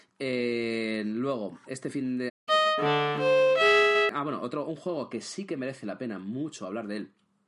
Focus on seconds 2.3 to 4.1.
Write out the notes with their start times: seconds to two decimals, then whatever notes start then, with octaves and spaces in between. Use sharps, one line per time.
2.49 D#5
2.79 D3 D4
3.20 C5
3.58 G#4 E5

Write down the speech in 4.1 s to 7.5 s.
Ah, bueno, otro, un juego que sí que merece la pena mucho hablar de él